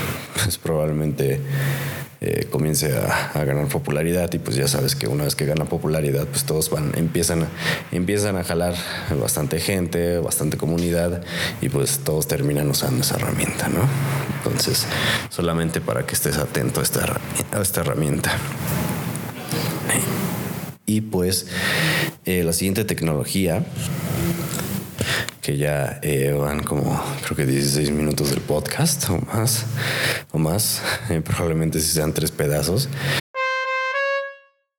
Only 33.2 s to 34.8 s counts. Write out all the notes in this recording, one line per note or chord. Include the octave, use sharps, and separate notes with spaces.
C5
C5
C#5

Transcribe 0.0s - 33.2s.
pues probablemente eh, comience a, ganar popularidad y pues ya sabes que una vez que gana popularidad pues todos van empiezan a, empiezan a jalar bastante gente bastante comunidad y pues todos terminan usando esa herramienta no entonces solamente para que estés atento a esta, herramienta. Y pues eh, la siguiente tecnología que ya eh, van como creo que 16 minutos del podcast o más, o más, eh, probablemente si sean tres pedazos.